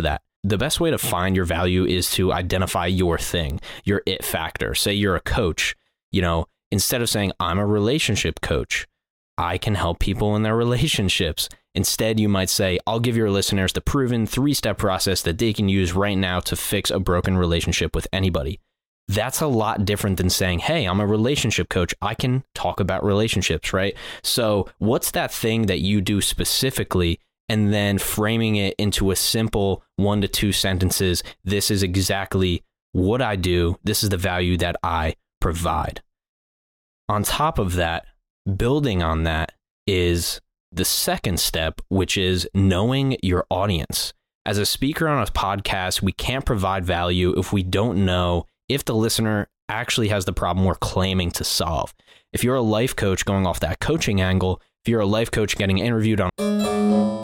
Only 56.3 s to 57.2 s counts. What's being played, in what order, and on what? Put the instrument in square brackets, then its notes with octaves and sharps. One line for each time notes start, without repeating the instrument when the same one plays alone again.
[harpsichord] G#3 D5
E5
G#2 D5
A2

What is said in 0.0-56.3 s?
that the best way to find your value is to identify your thing, your it factor. Say you're a coach, you know, instead of saying, I'm a relationship coach, I can help people in their relationships. Instead, you might say, I'll give your listeners the proven three step process that they can use right now to fix a broken relationship with anybody. That's a lot different than saying, Hey, I'm a relationship coach. I can talk about relationships, right? So, what's that thing that you do specifically and then framing it into a simple one to two sentences. This is exactly what I do. This is the value that I provide. On top of that, building on that is the second step, which is knowing your audience. As a speaker on a podcast, we can't provide value if we don't know if the listener actually has the problem we're claiming to solve. If you're a life coach going off that coaching angle, If you're a life coach getting interviewed on